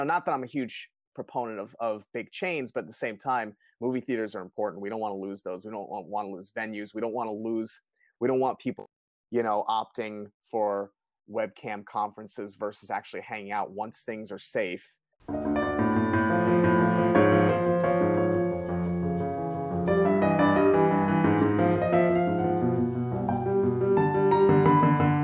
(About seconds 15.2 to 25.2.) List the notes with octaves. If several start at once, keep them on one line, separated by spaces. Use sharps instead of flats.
D2 D#5
D2
D5
D2
A2
A2
A2
F3
F3
A2
F3
F3
G#2 C#5
F3
F3 C5
F3
F3 C#5
G#2
F3 C#5
F3
F2
F2
F2
C#3
C#3
E3
C#3
F2
G3 D5
G2 E5
E3 D#5
G2 D5
G3 D#5
E3
G2
E3
G#2
G#2
F3
F3
D#5
F3 E5
F3
F5
G#2
F#5
F3
B2
B2
B2
C2
B2 G5
G3
B2
G3
D3 A5
G3
G3 A#5
D3
D3 B5
D3
D3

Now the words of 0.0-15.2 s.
not that I'm a huge proponent of of big chains, but at the same time, movie theaters are important. We don't want to lose those. We don't want to lose venues. We don't want to lose. We don't want people, you know, opting for webcam conferences versus actually hanging out once things are safe.